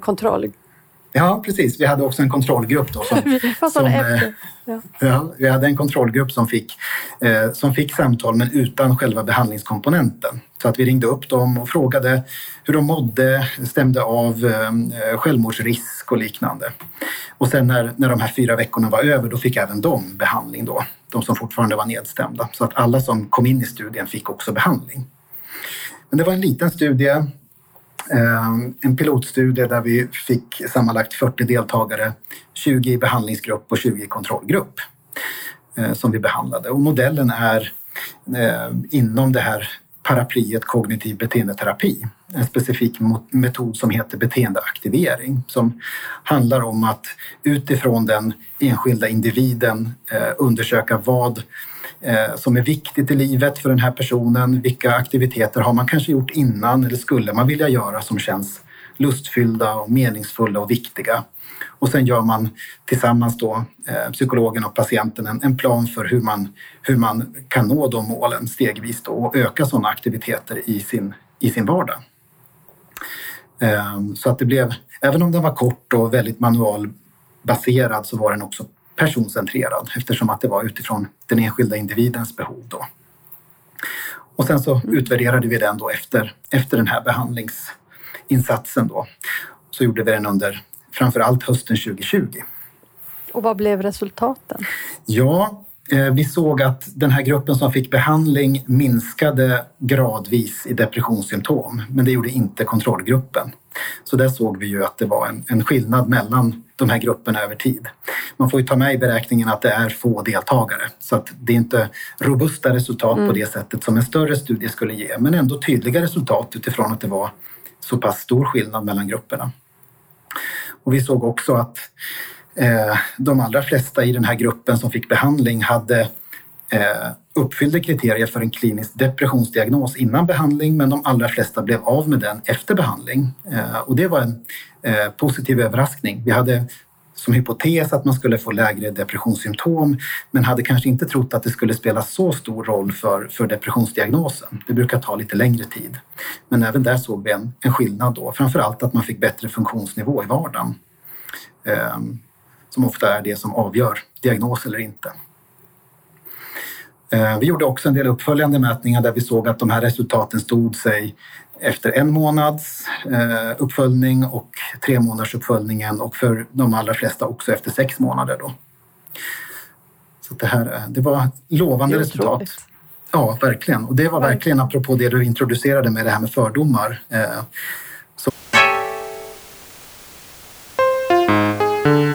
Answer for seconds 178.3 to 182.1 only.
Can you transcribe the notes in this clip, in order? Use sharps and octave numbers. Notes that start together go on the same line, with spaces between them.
G4 A4 C#5 E5 G5 G#5
C5
F4
G#2
G#4
D3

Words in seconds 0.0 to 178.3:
kontroll. Ja, precis. Vi hade också en kontrollgrupp då. Som, som, eh, ja. ja. vi hade en kontrollgrupp som fick, eh, som fick samtal men utan själva behandlingskomponenten. Så att vi ringde upp dem och frågade hur de mådde, stämde av eh, självmordsrisk och liknande. Och sen när, när de här fyra veckorna var över, då fick även de behandling då. De som fortfarande var nedstämda. Så att alla som kom in i studien fick också behandling. Men det var en liten studie Ehm, en pilotstudie där vi fick sammanlagt 40 deltagare, 20 i behandlingsgrupp och 20 i kontrollgrupp eh, som vi behandlade. Och modellen är eh, inom det här paraplyet kognitiv beteendeterapi. En specifik metod som heter beteendeaktivering som handlar om att utifrån den enskilda individen eh, undersöka vad Eh, som är viktigt i livet för den här personen. Vilka aktiviteter har man kanske gjort innan eller skulle man vilja göra som känns lustfyllda och meningsfulla och viktiga? Och sen gör man tillsammans då, eh, psykologen och patienten en, en, plan för hur man, hur man kan nå de målen stegvis då, och öka sådana aktiviteter i sin, i sin vardag. Eh, så att det blev, även om den var kort och väldigt manualbaserad så var den också personcentrerad eftersom att det var utifrån den enskilda individens behov. Då. Och sen så utvärderade vi den då efter, efter den här behandlingsinsatsen. Då. Så gjorde vi den under framför allt hösten 2020. Och vad blev resultaten? Ja, vi såg att den här gruppen som fick behandling minskade gradvis i depressionssymptom, men det gjorde inte kontrollgruppen. Så där såg vi ju att det var en, en skillnad mellan de här grupperna över tid. Man får ju ta med i beräkningen att det är få deltagare så att det är inte robusta resultat mm. på det sättet som en större studie skulle ge men ändå tydliga resultat utifrån att det var så pass stor skillnad mellan grupperna. Och vi såg också att eh, Eh, de allra flesta i den här gruppen som fick behandling hade eh, uppfyllde kriterier för en klinisk depressionsdiagnos innan behandling men de allra flesta blev av med den efter behandling. Eh, och det var en positiv överraskning. Vi hade som hypotes att man skulle få lägre depressionssymptom men hade kanske inte trott att det skulle spela så stor roll för, för depressionsdiagnosen. Det brukar ta lite längre tid. Men även där såg vi en, en skillnad då. Framför allt att man fick bättre funktionsnivå i vardagen. Eh, som ofta är det som avgör diagnos eller inte. Vi gjorde också en del uppföljande mätningar där vi såg att de här resultaten stod sig efter en månads uppföljning och tre månaders uppföljningen och för de allra flesta också efter sex månader. Då. Så det, här, det var lovande det resultat. Ja, verkligen. Och det var verkligen apropå det du introducerade med det här med fördomar. Eh, så